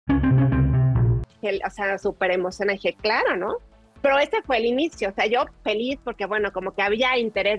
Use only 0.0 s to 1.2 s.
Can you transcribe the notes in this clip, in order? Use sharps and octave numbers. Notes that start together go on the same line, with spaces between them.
C#2 C#4
C4
C3
C#4
C#2 C4
C3
A#1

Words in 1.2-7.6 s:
el o sea, súper emoción. dije, claro, ¿no? Pero ese fue el inicio, o sea, yo feliz porque, bueno, como que había interés